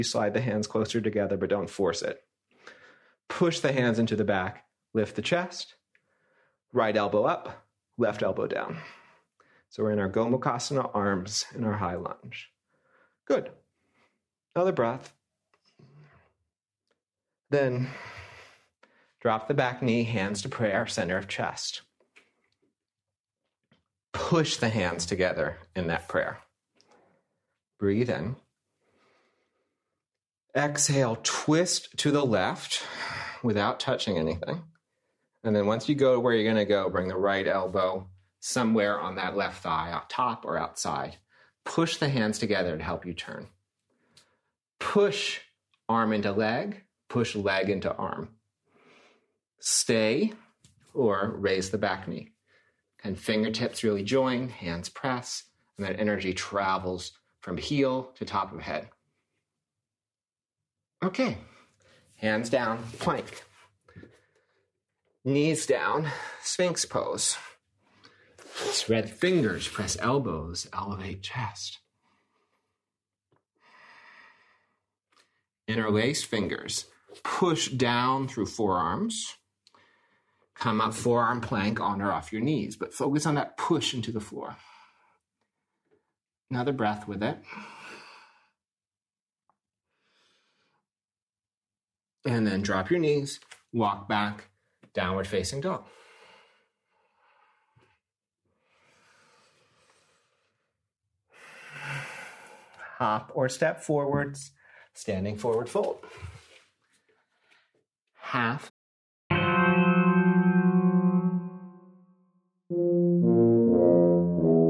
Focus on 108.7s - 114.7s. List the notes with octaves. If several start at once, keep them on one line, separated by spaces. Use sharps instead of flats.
F3 F#3 C5
F3
A#2
F2
E2